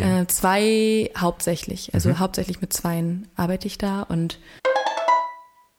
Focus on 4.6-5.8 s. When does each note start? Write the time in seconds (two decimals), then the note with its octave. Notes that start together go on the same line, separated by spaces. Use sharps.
4.65 C5
4.76 G#5
4.86 A5
4.97 E5
5.08 B5